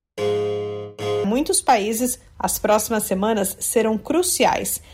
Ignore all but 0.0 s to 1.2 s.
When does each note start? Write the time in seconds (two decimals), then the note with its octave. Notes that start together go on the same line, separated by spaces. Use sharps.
0.18 G#2 F3 G#3
0.99 G#2 F3 G#3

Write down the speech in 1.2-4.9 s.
muitos países as próximas semanas serão cruciais.